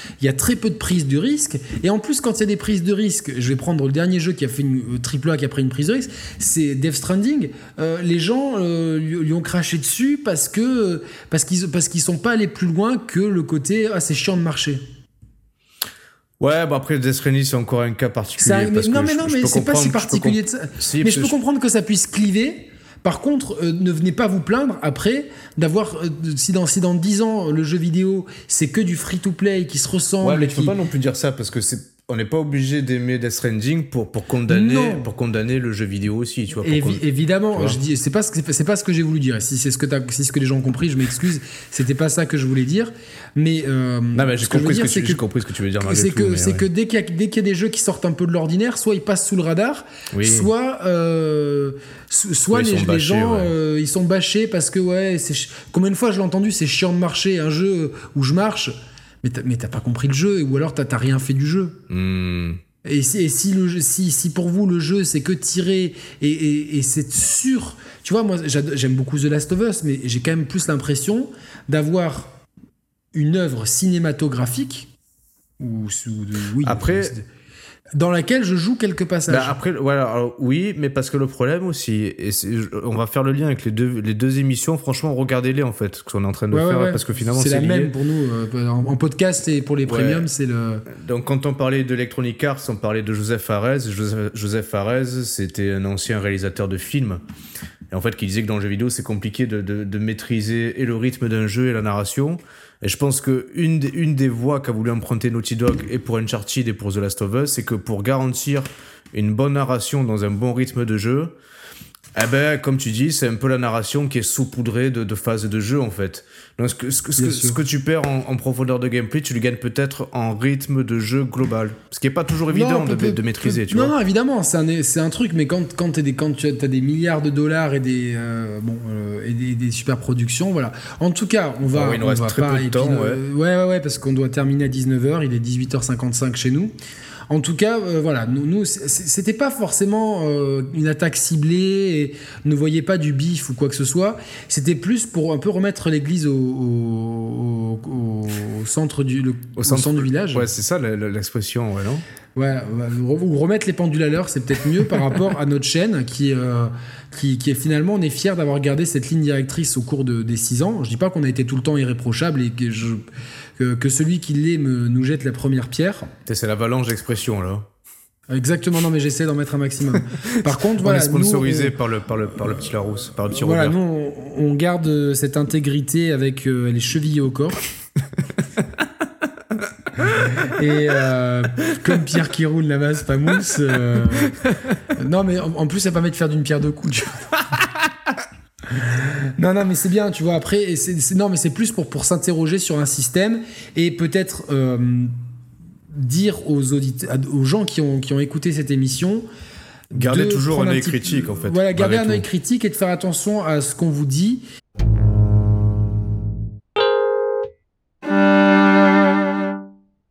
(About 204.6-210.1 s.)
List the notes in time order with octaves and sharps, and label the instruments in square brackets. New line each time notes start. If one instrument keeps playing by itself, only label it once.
[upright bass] A1 [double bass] G#2
[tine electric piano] G#4 A#4 C5
[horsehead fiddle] G3 D4